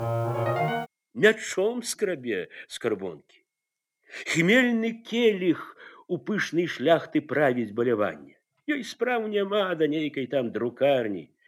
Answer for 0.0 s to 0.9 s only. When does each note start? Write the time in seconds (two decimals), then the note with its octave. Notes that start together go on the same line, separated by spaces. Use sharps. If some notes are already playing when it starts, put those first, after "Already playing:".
Already playing: A#2
0.26 B2
0.34 A#2 C#5
0.46 B2 D#5
0.56 D#3 F5
0.67 A#3 F#5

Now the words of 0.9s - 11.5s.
мячом скрабе скарбонкі. Хмельны келіх у пышнай шляхты правіць баляванне. Ёй спраў няма да нейкай там друкарні,